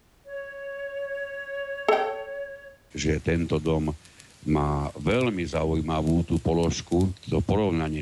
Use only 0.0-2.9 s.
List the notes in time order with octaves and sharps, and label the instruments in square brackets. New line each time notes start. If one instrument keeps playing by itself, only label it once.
[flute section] C#5
[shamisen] A4 G5